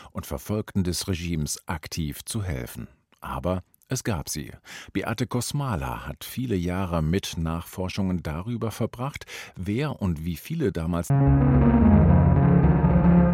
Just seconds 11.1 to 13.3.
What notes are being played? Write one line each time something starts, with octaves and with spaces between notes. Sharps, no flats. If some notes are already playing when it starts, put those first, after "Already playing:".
Already playing: C#3
C#4
C#2
B3
C#2
A#3
F2 G#3
D#3
F3
C#3
C#3
F3
C#2 D#3
F3
C#2
F3